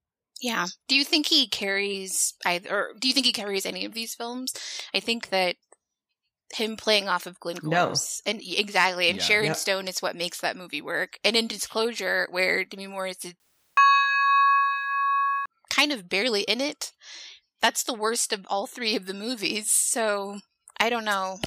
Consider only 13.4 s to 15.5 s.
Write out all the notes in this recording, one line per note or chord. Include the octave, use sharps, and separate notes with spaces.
C#6 G#6